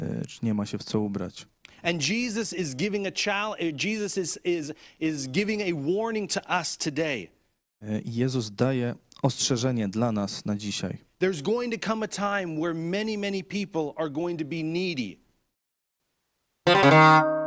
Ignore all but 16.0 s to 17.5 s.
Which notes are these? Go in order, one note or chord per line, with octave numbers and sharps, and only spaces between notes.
F3
G3
C#3
D#3